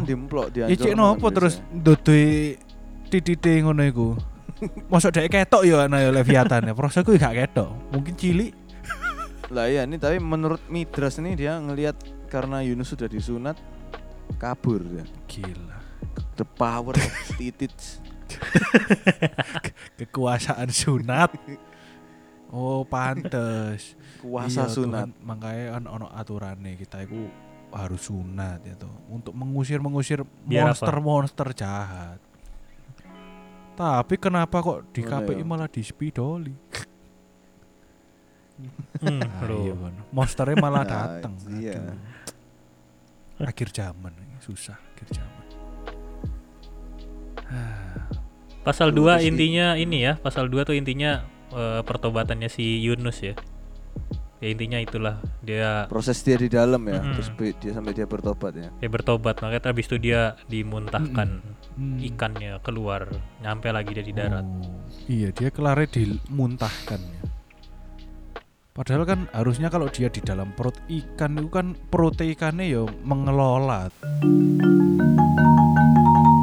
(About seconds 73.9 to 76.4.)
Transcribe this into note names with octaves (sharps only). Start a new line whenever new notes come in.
D3
F#3 D4 F4
D3
F#3 D4 F4
F2
D#3 A#3
F2 G#5
D#3 A#3
A#5
F2 G#5
D#3 A#3 G#5
F2 G#5
A#5
D#3 A#3 G#5
A#5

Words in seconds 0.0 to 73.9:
kan dimplok dia. Ya cek nopo terus dodoi titite ngono iku. Mosok dek ketok ya ana ya Leviathan ya. Proseku gak ketok. Mungkin cilik. Lah iya ini tapi menurut Midras ini dia ngelihat karena Yunus sudah disunat kabur dia. Gila. The power of titit. Kekuasaan sunat. Oh, pantes. Kuasa Iya, sunat. Makanya kan ono aturannya kita itu harus sunat ya toh. Untuk mengusir-mengusir Biar apa? monster-monster jahat. Tapi kenapa kok di KPI ya. malah di spidoli? Hmm, Ah, bro. iya kan. Monsternya malah Nah, datang. iya. Akhir zaman ini susah akhir zaman. Pasal Dulu 2 sih. intinya ini ya, pasal 2 tuh intinya eh, pertobatannya si Yunus ya. Ya intinya itulah dia Proses dia di dalam ya, Mm-mm. terus dia sampai dia bertobat ya. dia bertobat makanya habis itu dia dimuntahkan Hmm. ikannya keluar, nyampe lagi dia di darat. Oh, iya dia kelarnya dimuntahkan ya. Padahal kan harusnya kalau dia di dalam perut ikan itu kan perut ikannya ya mengelola